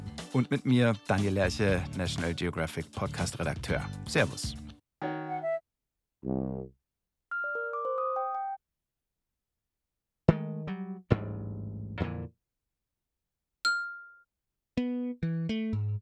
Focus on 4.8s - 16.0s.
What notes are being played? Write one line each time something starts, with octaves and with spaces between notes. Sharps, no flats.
D#3 F#4 C#5
F#5
E5
C2
F6
D5
A#4
D6
C5
D#6
G5
G5
D#3 G#3 A3
F#3 G3
A1 D2 G#2 G3
F2 A#2 D3 E3
F6
B3
E3
A3
G#2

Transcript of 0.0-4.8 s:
Und mit mir, Daniel Lerche, National Geographic Podcast Redakteur. Servus.